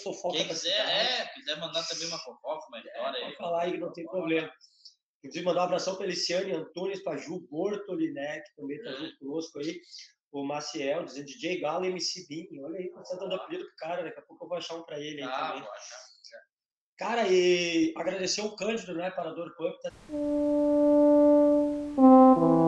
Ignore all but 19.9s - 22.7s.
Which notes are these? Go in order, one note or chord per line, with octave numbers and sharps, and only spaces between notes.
D4
C4
E3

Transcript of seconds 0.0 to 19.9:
fofoca Quem quiser, é, quiser mandar também uma fofoca, uma história aí. Pode falar aí que não tem problema. Inclusive, mandar um abração para Eliciane Antunes, para Ju Bortoli, né, que também está É. junto conosco aí. o Maciel, dizendo DJ Galo MC Bin. Olha aí, você tá dando apelido pro cara, daqui a pouco eu vou achar um pra ele aí Ah, também. vou achar. Cara, e agradecer o Cândido, né, Parador Pub, que tá